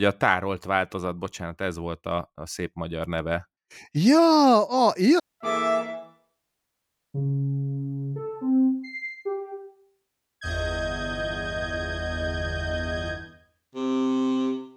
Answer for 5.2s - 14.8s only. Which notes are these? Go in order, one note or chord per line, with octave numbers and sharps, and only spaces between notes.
E3 A#3 G#4 A4 E5 D6
C#3
A4
C4
C7
G4
G1 E2 D#5 G6 G#6
C3